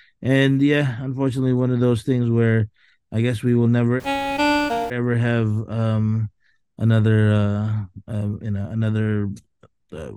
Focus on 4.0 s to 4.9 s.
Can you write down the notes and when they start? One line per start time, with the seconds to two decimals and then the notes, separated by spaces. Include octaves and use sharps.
4.06 C#4
4.38 D4
4.70 A#3